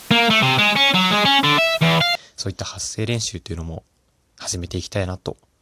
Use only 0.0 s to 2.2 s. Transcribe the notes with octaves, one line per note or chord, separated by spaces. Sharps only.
A#3
A3
C3
G#3
C#4
F#3
G#3
C#4
D3
E5
E2
F5